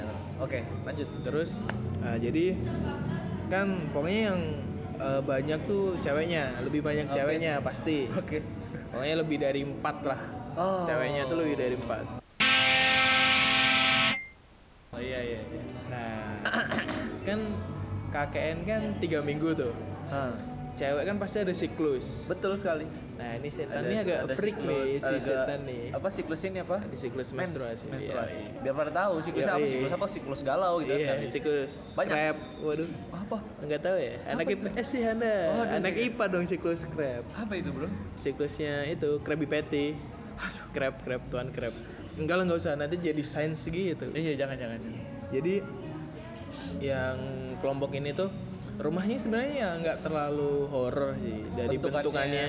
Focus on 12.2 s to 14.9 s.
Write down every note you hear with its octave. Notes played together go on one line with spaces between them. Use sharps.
A3 C4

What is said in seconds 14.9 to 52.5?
Oh iya iya. iya. Nah, kan KKN kan 3 minggu tuh. Hah. Cewek kan pasti ada siklus. Betul sekali. Nah, ini setan ini agak ada freak siklus, nih si setan nih. Apa siklus ini apa? Ada siklus Mens- menstruasi. Menstruasi. Iya. Biar pada tahu siklus Iya, apa, siklus apa, siklus galau gitu Iya, kan. siklus Banyak. Waduh, Apa? enggak tahu ya. Anak itu? IPS sih Anda. Oh, Anak sih. IPA dong siklus scrap. Apa itu, Bro? Siklusnya itu Krabby Patty. Crab, crab, tuan crab. Enggak lah, nggak usah. Nanti jadi sains gitu. Iya, jangan jangan. Jadi yang kelompok ini tuh rumahnya sebenarnya ya nggak terlalu horor sih dari bentukannya.